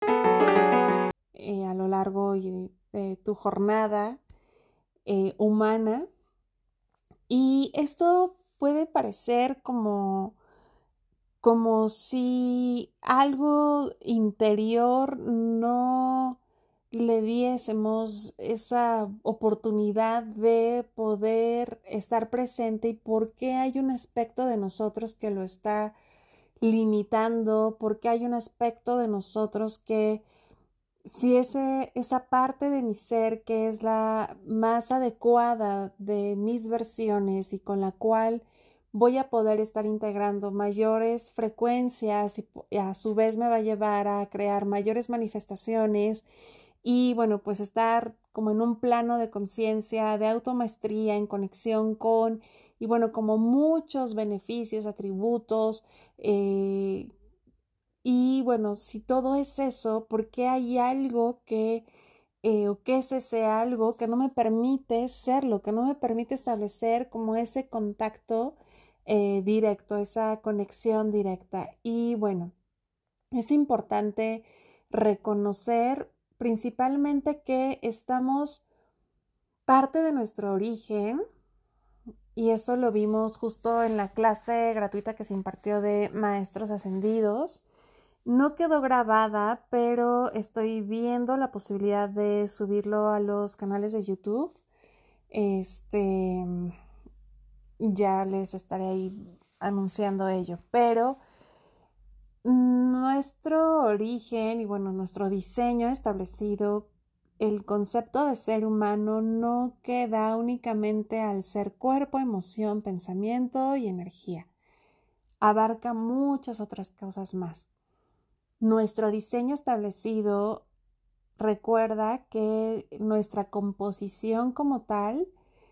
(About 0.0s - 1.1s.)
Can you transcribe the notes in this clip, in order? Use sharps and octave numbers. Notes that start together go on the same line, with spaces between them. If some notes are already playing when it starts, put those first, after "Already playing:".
G#4
B3 A4
F#3 A4
D4 G#4
G4
F#3 G#4
B3
F#3